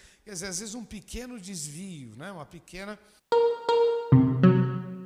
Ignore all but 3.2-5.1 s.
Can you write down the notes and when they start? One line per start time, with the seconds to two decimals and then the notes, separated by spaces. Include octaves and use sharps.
3.32 A#4
3.69 A#4
4.12 C3
4.43 F#3